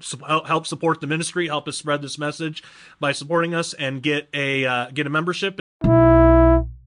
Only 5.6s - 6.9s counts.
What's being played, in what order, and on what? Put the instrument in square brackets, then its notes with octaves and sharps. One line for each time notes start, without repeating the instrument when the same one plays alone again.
[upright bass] B1 [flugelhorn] E4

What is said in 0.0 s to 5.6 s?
help support the ministry, help us spread this message by supporting us and get a uh, get a membership.